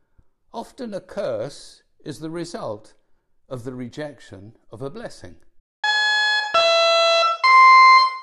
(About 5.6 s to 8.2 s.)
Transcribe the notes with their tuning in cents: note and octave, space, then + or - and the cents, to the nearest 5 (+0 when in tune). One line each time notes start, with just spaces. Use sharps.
G#5 +30
E5 +25
C6 -5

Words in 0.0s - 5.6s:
often a curse is the result of the rejection of a blessing.